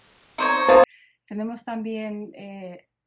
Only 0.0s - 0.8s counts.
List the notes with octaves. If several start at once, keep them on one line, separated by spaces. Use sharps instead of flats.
D#4 C5 C#5
D#4 F4 C5 A5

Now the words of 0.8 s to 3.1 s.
Tenemos también eh,